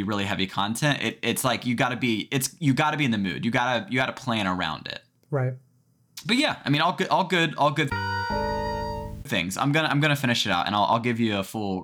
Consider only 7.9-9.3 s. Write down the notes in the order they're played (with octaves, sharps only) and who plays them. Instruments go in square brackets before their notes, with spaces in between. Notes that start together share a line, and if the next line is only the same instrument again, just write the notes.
[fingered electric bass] G2 [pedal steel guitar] A#4 B4 [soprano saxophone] A#5
[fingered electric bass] D#1 G#1 G#3 [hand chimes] A4 D5 A5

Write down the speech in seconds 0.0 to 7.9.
really heavy content. It, it's like you got to be, it's you got to be in the mood. You gotta you gotta plan around it. Right. But yeah, I mean, all good, all good, all good